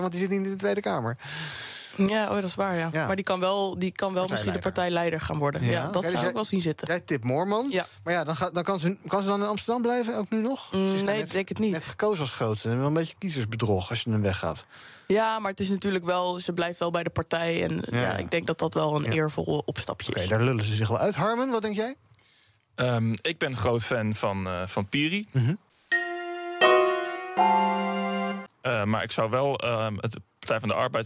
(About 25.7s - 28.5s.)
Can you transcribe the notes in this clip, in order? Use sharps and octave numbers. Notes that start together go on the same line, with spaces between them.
F4 A#6
F#4 B4 D#5 C6 C#6 A#6 E7 G7
G3 F4 C5 F5 F#5 A5